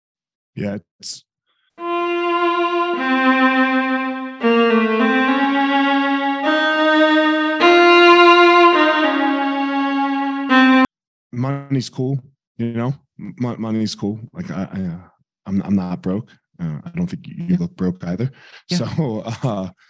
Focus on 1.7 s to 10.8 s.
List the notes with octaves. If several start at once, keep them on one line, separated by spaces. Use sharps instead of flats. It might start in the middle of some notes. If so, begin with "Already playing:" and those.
F4
C4
A#3
A3
C4
C#4
D#4
F4
D#4
C#4
C4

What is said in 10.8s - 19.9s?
money's cool. You know, money's cool. Like I, I uh, I'm, I'm not broke. Uh, I don't think you, you look broke either. Yeah. So uh,